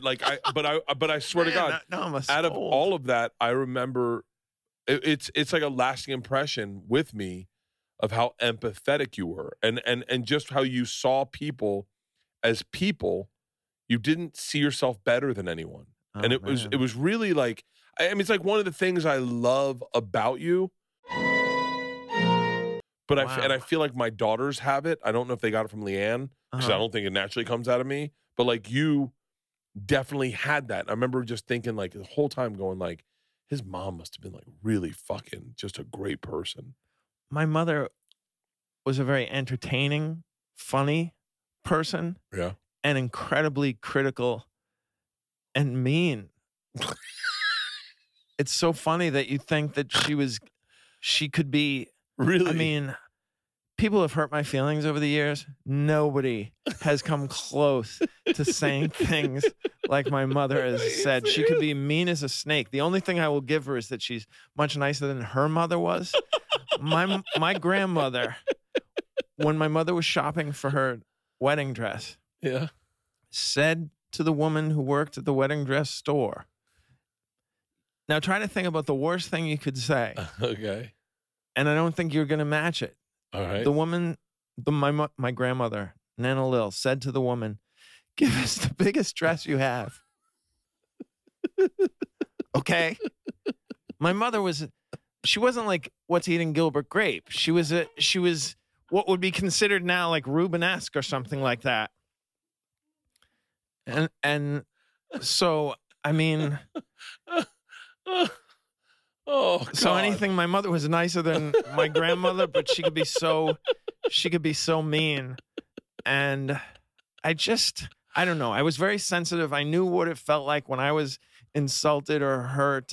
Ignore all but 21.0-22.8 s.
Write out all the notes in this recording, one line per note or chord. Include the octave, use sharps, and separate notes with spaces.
E2 C3 D#3 F#3 A3 B4 B5
A#2 F3 G#3 A#4 A#5